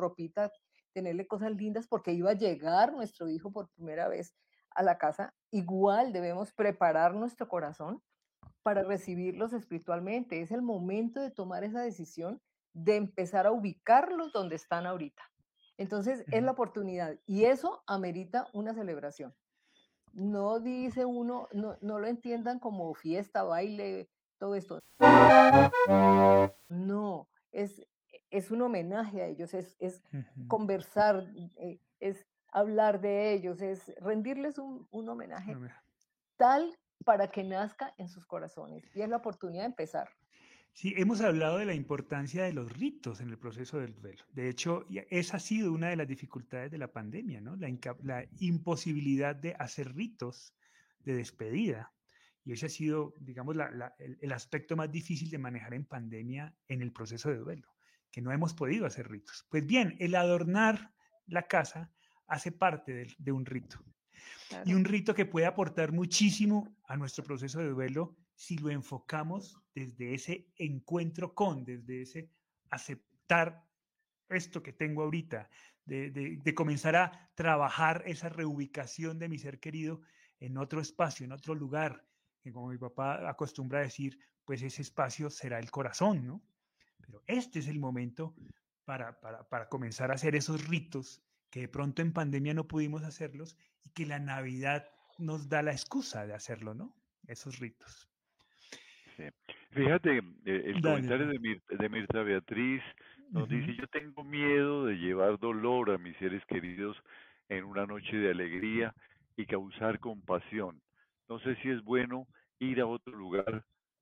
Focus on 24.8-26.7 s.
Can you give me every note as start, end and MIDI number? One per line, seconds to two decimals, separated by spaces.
25.02 25.28 40
25.02 25.28 47
25.02 25.28 60
25.02 25.28 62
25.02 25.28 71
25.02 25.28 82
25.28 25.49 60
25.28 25.49 75
25.28 25.49 79
25.28 25.49 80
25.52 25.66 43
25.52 25.66 49
25.52 25.66 61
25.52 25.66 80
25.73 25.85 71
25.88 26.45 43
25.88 26.45 55